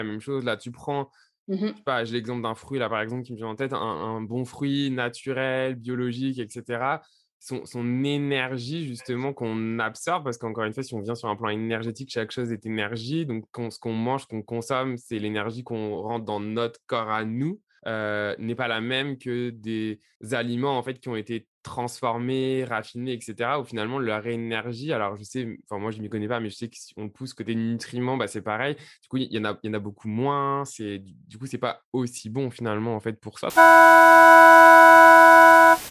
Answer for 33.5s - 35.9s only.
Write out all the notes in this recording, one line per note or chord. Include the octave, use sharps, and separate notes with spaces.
E4 F#5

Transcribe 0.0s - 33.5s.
même chose. Là, tu prends, mmh pas, j'ai l'exemple d'un fruit, là, par exemple, qui me vient en tête, un, bon fruit naturel, biologique, etc. Son, son énergie, justement, qu'on absorbe, parce qu'encore une fois, si on vient sur un plan énergétique, chaque chose est énergie. Donc, ce qu'on mange, qu'on consomme, c'est l'énergie qu'on rentre dans notre corps à nous. Euh, n'est pas la même que des aliments en fait qui ont été transformés, raffinés, etc. Où finalement leur énergie, alors je sais, enfin moi je m'y connais pas, mais je sais que si on pousse côté nutriments, bah c'est pareil. Du coup il y en a, il y en a beaucoup moins. C'est du coup c'est pas aussi bon finalement en fait pour ça.